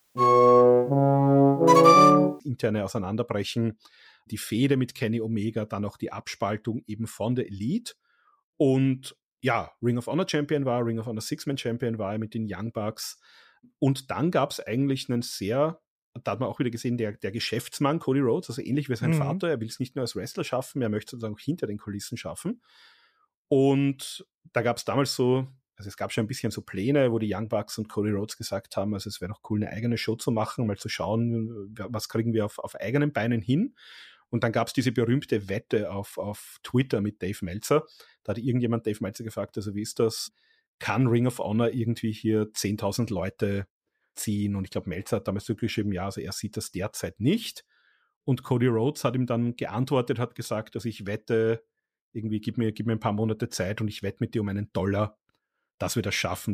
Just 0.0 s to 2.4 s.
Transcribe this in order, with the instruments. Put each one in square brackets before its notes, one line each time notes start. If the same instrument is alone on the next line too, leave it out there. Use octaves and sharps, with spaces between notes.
[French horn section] B2 [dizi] C#6
[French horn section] C#3
C#3 E3
[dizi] B5
C#6
D6
[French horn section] D3 F#3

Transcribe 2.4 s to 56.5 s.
interne Auseinanderbrechen, die Fehde mit Kenny Omega, dann auch die Abspaltung eben von der Elite. Und ja, Ring of Honor Champion war, Ring of Honor Six-Man Champion war mit den Young Bucks. Und dann gab es eigentlich einen sehr, da hat man auch wieder gesehen, der, der Geschäftsmann Cody Rhodes, also ähnlich wie sein mhm. Vater, er will es nicht nur als Wrestler schaffen, er möchte sozusagen auch hinter den Kulissen schaffen. Und da gab es damals so, also es gab schon ein bisschen so Pläne, wo die Young Bucks und Cody Rhodes gesagt haben, also es wäre doch cool, eine eigene Show zu machen, mal zu schauen, was kriegen wir auf, auf eigenen Beinen hin. Und dann gab es diese berühmte Wette auf, auf Twitter mit Dave Meltzer. Da hat irgendjemand Dave Meltzer gefragt, also wie ist das? Kann Ring of Honor irgendwie hier 10.000 Leute ziehen? Und ich glaube, Meltzer hat damals zurückgeschrieben, ja, also er sieht das derzeit nicht. Und Cody Rhodes hat ihm dann geantwortet, hat gesagt, dass ich wette, irgendwie gib mir, gib mir ein paar Monate Zeit und ich wette mit dir um einen Dollar, dass wir das schaffen.